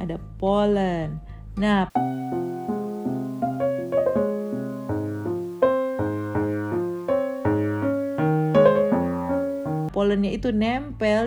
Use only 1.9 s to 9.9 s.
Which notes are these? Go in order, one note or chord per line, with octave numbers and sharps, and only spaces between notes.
C3 F#5
F3
G#3
C3
C3 F5
C#5
F3
C#5
D#5
C5
G#3 C#5
C3
G#2
F3
C4 C5
G#2
G#2
F3
C4 C#5
G#2
C#4
D#3
G#3 C#5
C5
C#5
F2
C#4
D#3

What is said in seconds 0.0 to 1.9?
ada pollen. Nah